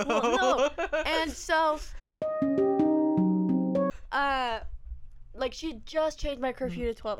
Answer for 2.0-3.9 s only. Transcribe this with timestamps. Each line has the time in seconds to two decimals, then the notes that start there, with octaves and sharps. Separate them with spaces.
2.22 D#5
2.42 C#4
2.58 G4
2.79 D#4
3.17 F#3
3.49 C4
3.75 C#5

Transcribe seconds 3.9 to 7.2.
uh, like she just changed my curfew to twelve.